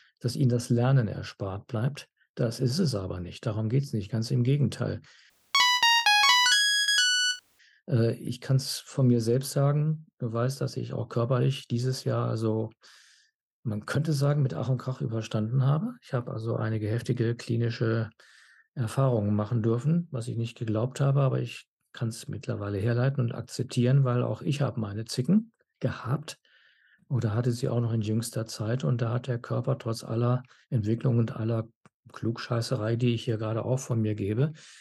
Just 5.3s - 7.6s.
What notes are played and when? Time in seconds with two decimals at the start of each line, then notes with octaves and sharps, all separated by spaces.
5.55 C#6
5.60 B5
5.83 A#5
6.06 G#5
6.23 C#6
6.29 B5
6.46 F#6
6.52 G#6
6.88 G#6
6.98 F#6